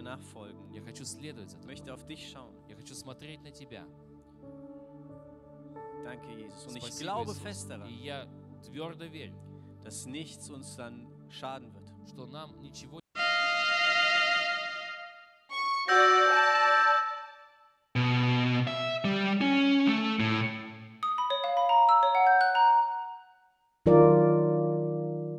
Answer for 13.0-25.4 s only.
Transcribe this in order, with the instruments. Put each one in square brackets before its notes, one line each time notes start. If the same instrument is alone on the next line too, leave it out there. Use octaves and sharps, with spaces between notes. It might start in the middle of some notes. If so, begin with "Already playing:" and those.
[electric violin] D#5 F5
[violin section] C#6
[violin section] F#4 D5 [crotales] E6 G6 A#6
[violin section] D5 A5
[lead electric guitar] B2
E5
G3
C#4
A3
A2
[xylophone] D#6
B5
C#5
F5
B5
A#5
E6
C#5
F#5
G6
F#6
A#5
[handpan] D#3 F#3 D#4 F4 A#4 D5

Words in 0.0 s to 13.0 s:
nachfolgen. Я хочу следовать Ich этому. möchte auf dich schauen. Я хочу смотреть на Тебя. Danke, Jesus. Und ich Спасибо, glaube Иисус. fest И daran, я твердо верю, dass nichts uns dann schaden wird. что нам ничего